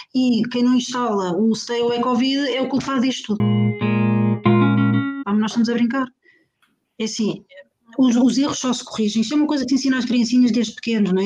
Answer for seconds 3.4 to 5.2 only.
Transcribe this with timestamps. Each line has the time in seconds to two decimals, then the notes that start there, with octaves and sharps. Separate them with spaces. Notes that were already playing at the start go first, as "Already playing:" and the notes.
Already playing: A#2 G#3 G#4
3.81 A#2 G#3
4.45 A#2 G#3 F4
4.61 C#4
4.77 C#4
4.94 C#4